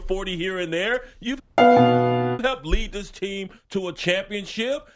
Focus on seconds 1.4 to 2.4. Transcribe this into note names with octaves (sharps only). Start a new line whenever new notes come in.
B3 F5
B2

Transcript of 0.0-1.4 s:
40 here and there. You've